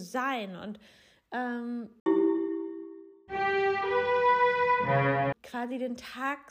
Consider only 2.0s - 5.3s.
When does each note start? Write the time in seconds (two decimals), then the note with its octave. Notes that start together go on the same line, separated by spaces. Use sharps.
2.06 E4 G4
3.32 G4
3.87 B4
4.84 C#3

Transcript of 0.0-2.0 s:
sein und ähm,